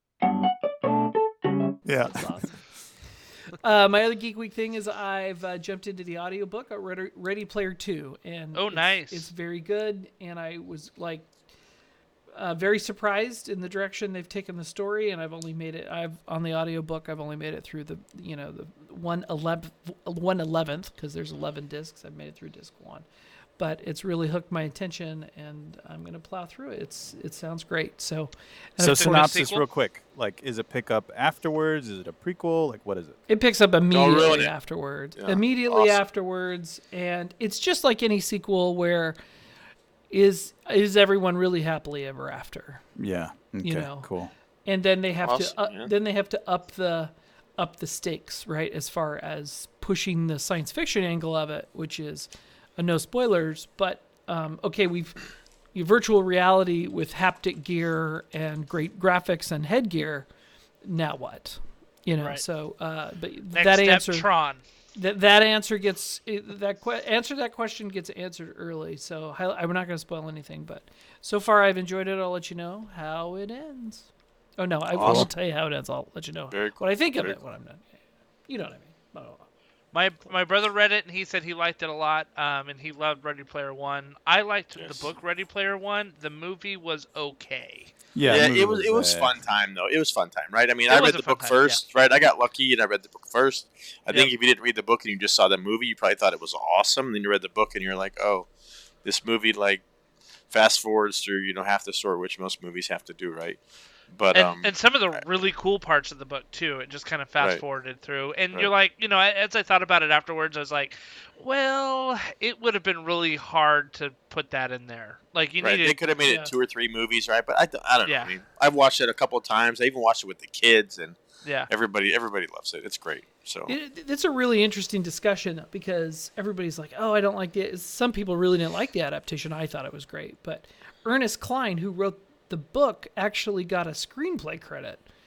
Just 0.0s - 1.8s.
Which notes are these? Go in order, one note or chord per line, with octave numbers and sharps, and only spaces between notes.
G2 F#3 B3 D4 F#5
F#5
D5
B2 A3 D4 C#5
A4
C#3 G3 C#4 F#4
E5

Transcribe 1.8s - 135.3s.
Yeah. That's awesome. Uh, my other Geek Week thing is I've uh, jumped into the audiobook of Ready, Ready Player 2. and Oh, it's- nice. It's very good, and I was like uh, very surprised in the direction they've taken the story, and I've only made it, I've on the audiobook, I've only made it through the, you know, the 1 11th, 1 11th, because there's 11 discs. I've made it through disc 1. But it's really hooked my attention, and I'm going to plow through it. It's It sounds great. So, So synopsis, real quick. Like, is it pick up afterwards? Is it a prequel? Like, what is it? It picks up immediately afterwards. Yeah. Immediately Awesome. afterwards, and it's just like any sequel where is is everyone really happily ever after? Yeah. Okay. know. Cool. And then they have Awesome, to uh, yeah. then they have to up the up the stakes, right? As far as pushing the science fiction angle of it, which is uh, no spoilers, but um, okay, we've you virtual reality with haptic gear and great graphics and headgear. Now what? You know, Right. so uh, but Next that step, answer Tron. that that answer gets that que- answer that question gets answered early. So hi- I'm not going to spoil anything, but so far I've enjoyed it. I'll let you know how it ends. Oh no, I Awesome. won't tell you how it ends. I'll let you know Very what I think of Very it when I'm done. You know what I mean? My my brother read it and he said he liked it a lot. Um, and he loved Ready Player One. I liked Yes. the book Ready Player One. The movie was okay. Yeah, Yeah, it was it was fun time though. It was fun time, right? I mean, It I read the book time, first, right? I got lucky and I read the book first. I Yep. think if you didn't read the book and you just saw the movie, you probably thought it was awesome. Then you read the book and you're like, oh, this movie like fast forwards through you know half the story, which most movies have to do, right? But and, um, and some of the really cool parts of the book too. It just kind of fast Right. forwarded through, and Right. you're like, you know, as I thought about it afterwards, I was like, well, it would have been really hard to put that in there. Like you right, needed, they could have made yeah. it two or three movies, right? But I, I don't Yeah. know. I mean, I've watched it a couple of times. I even watched it with the kids, and yeah, everybody everybody loves it. It's great. So It, it's a really interesting discussion because everybody's like, "Oh, I don't like the." Some people really didn't like the adaptation. I thought it was great, but Ernest Cline, who wrote the book, actually got a screenplay credit,